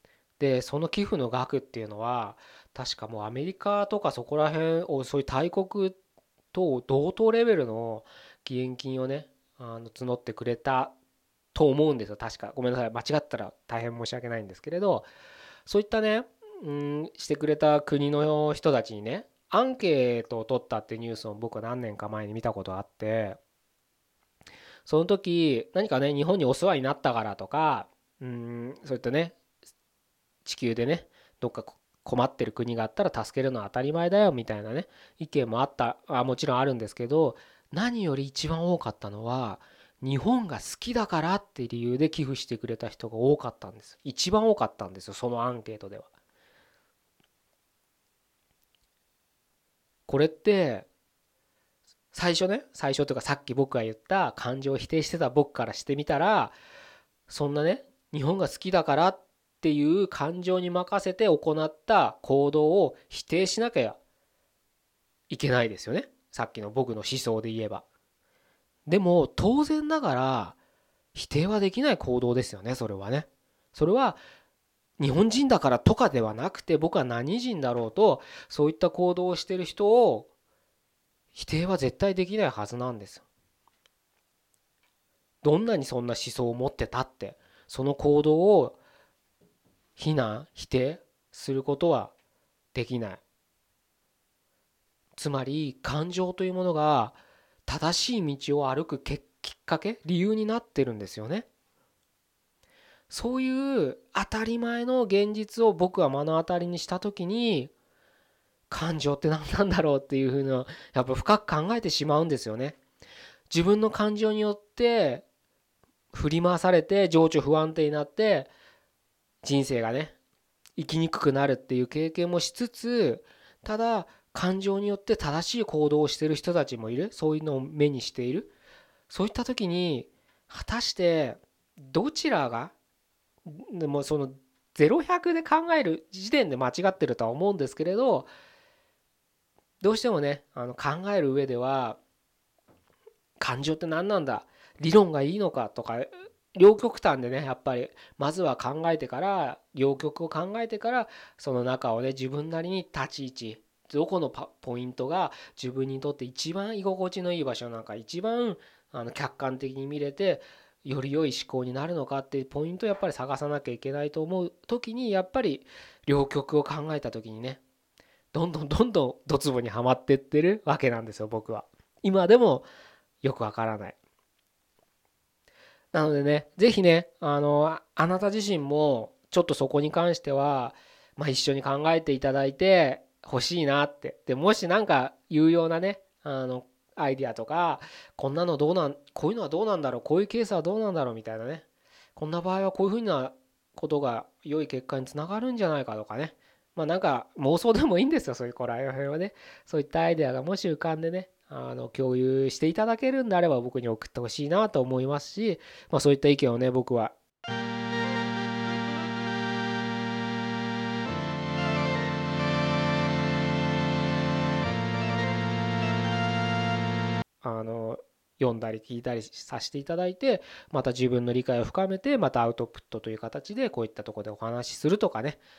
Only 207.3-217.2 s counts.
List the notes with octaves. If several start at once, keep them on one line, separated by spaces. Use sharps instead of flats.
F5
A#2 G3 A#3 G5
A#4
C5
A#4
G4
F4
D4
E4
F4
G4
F2 D3 A3 C4 E4
F5
E5
D5
C5
A#4
D5
A2 F3 A#3 D5
D5
E5
D5
A#4
C5
E5
G5
F5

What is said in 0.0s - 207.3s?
でその寄付の額っていうのは確かもうアメリカとかそこら辺をそういう大国と同等レベルの義援金をねあの募ってくれたと思うんですよ確かごめんなさい間違ったら大変申し訳ないんですけれどそういったねうんしてくれた国の人たちにねアンケートを取ったってニュースを僕は何年か前に見たことあって、その時、何かね、日本にお世話になったからとか、うん、そういったね、地球でね、どっか困ってる国があったら助けるのは当たり前だよみたいなね、意見もあったあ、もちろんあるんですけど、何より一番多かったのは、日本が好きだからって理由で寄付してくれた人が多かったんです。一番多かったんですよ、そのアンケートでは。これって最初ね最初というかさっき僕が言った感情を否定してた僕からしてみたらそんなね日本が好きだからっていう感情に任せて行った行動を否定しなきゃいけないですよね。さっきの僕の思想で言えば。でも当然ながら否定はできない行動ですよねそれはね。それは日本人だからとかではなくて僕は何人だろうとそういった行動をしてる人を否定は絶対できないはずなんです。どんなにそんな思想を持ってたってその行動を非難否定することはできない。つまり感情というものが正しい道を歩くきっかけ理由になってるんですよね。そういう当たり前の現実を僕は目の当たりにした時に感情って何なんだろうっていうふうなやっぱ深く考えてしまうんですよね。自分の感情によって振り回されて情緒不安定になって人生がね生きにくくなるっていう経験もしつつただ感情によって正しい行動をしてる人たちもいるそういうのを目にしているそういった時に果たしてどちらがでもその 0100で考える時点で間違ってるとは思うんですけれど どうしてもねあの考える上では感情って何なんだ理論がいいのかとか両極端でねやっぱりまずは考えてから両極を考えてからその中をね自分なりに立ち位置どこのポイントが自分にとって一番居心地のいい場所なんか一番あの客観的に見れてより良い思考になるのかっていうポイントをやっぱり探さなきゃいけないと思う時にやっぱり両極を考えた時にねどんどんどんどんドツボにはまってってるわけなんですよ僕は。今でもよくわからない。なのでね是非ねあのあなた自身もちょっとそこに関しては、まあ、一緒に考えていただいてほしいなって。でもし何か有用なねあのアイディアとか、こんなのどうなん、こういうのはどうなんだろう、こういうケースはどうなんだろうみたいなね。こんな場合はこういうふうなことが良い結果につながるんじゃないかとかね。まあなんか妄想でもいいんですよ、そういうこら辺はね。そういったアイデアがもし浮かんでね、あの共有していただけるんであれば僕に送ってほしいなと思いますし、まあそういった意見をね、僕は、